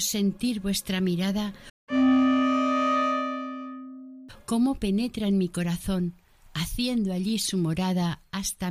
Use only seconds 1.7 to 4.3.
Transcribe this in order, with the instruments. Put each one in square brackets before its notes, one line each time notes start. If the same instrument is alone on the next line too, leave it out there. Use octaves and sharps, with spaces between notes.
[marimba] C4 [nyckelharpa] D5 D#5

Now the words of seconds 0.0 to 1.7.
sentir vuestra mirada